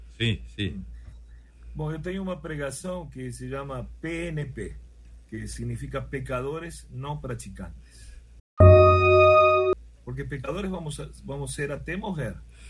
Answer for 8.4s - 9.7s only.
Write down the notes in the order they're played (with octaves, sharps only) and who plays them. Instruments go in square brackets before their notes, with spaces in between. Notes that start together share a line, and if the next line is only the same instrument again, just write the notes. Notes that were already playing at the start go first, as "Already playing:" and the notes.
[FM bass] F#2 [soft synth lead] F#4 [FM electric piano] D#5 [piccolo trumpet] D#6